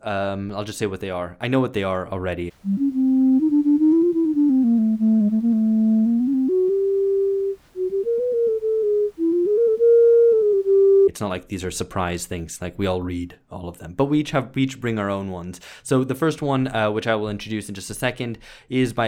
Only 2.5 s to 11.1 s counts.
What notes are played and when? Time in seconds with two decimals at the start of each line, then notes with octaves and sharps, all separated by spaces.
2.65 G3
2.79 C#4
2.93 C4
3.41 D#4
3.50 D4
3.64 D4
3.79 D#4
3.92 E4
4.03 F4
4.14 E4
4.25 D#4
4.35 D4
4.50 C4
4.64 A#3
4.78 A3
4.99 A3
5.21 G#3
5.31 A3
5.42 A#3
5.53 A3
6.06 A#3
6.20 B3
6.27 C#4
6.34 C4
6.49 F#4
6.69 G4
7.76 F#4
7.91 G4
8.05 A#4
8.19 B4
8.33 A#4
8.48 A4
8.61 A4
8.83 G#4
9.19 E4
9.33 F4
9.46 G#4
9.57 A#4
9.68 A4
9.79 A#4
10.33 A4
10.42 G#4
10.53 G4
10.65 G4